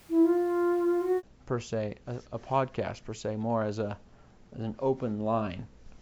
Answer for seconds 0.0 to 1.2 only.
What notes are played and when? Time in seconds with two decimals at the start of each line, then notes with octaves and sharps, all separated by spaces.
0.09 E4
0.24 F4
1.01 F#4